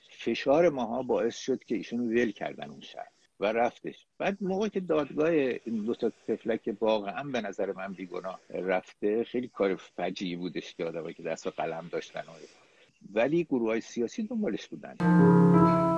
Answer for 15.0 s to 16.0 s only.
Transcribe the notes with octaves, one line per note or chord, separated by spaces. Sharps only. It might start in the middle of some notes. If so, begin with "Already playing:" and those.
Already playing: D#3 F3
C#3
E4